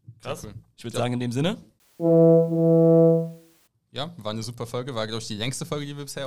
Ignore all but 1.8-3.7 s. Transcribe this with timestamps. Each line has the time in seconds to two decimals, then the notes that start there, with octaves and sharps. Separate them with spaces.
2.01 E3
2.50 E3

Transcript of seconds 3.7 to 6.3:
Ja, war eine super Folge. War, glaube ich, die längste Folge, die wir bisher Ja.